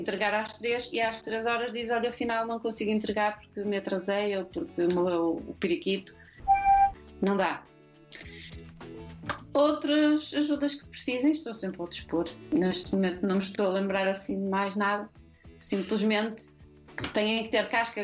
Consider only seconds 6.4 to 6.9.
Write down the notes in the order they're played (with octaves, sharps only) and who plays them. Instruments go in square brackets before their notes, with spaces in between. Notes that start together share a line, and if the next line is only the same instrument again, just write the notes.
[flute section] G5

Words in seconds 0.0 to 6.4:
entregar às três e às três horas diz: olha, afinal não consigo entregar porque me atrasei ou porque morreu o periquito.